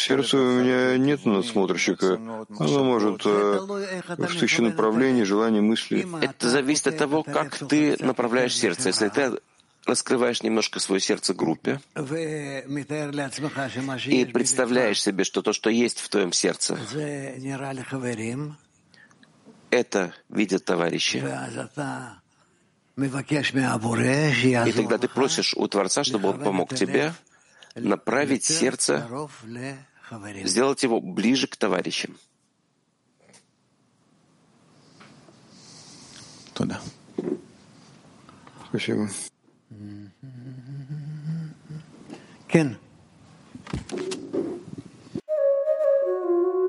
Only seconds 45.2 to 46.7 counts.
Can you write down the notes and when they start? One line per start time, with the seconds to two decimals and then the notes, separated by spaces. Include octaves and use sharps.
45.29 D#5
45.38 C#5
45.65 D#5
45.79 D#5
45.84 C#5
46.04 F#4
46.24 F4
46.44 F#4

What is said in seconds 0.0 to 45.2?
сердце у меня нет надсмотрщика. Она может э, в тысячи направлений, желаний, мыслей. Это зависит от того, как ты направляешь сердце. Если ты раскрываешь немножко свое сердце группе и представляешь себе, что то, что есть в твоем сердце, это видят товарищи. И тогда ты просишь у Творца, чтобы он помог тебе направить сердце, сделать его ближе к товарищам. Туда. Спасибо. Кен.